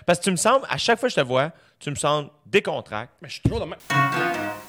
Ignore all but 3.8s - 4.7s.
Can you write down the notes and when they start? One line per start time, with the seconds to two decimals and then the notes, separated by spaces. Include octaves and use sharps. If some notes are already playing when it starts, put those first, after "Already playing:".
3.90 C#3 F#4
4.12 F3 B3 F4
4.34 G#2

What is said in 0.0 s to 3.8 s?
Parce que tu me sembles, à chaque fois que je te vois, tu me sembles décontracté. Mais je suis toujours de même.